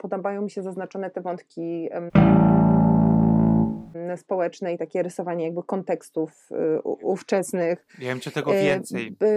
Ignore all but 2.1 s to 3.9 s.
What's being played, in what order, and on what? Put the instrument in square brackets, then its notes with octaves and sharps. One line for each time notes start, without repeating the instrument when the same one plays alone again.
[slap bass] A1 E3 G3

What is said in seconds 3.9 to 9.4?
społeczne i takie rysowanie jakby kontekstów e, ówczesnych. Wiem, czy tego e, więcej.